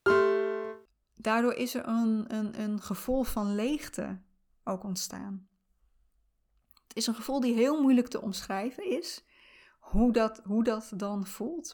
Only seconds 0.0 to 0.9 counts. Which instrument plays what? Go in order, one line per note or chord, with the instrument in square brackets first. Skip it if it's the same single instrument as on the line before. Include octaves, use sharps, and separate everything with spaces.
[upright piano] A3 C6 F6 [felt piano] G4